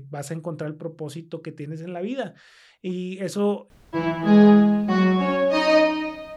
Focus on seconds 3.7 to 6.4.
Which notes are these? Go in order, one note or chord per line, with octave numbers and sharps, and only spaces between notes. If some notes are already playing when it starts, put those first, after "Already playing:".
E3 E4
G#3 G#4
F#3 F#4
C#4 C#5
D#4 D#5